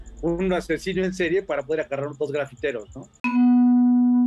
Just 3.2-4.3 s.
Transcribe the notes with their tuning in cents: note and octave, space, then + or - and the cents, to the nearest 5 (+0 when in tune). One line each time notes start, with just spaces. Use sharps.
B3 -5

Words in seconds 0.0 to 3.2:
un asesino en serie para poder agarrar a dos grafiteros, ¿no?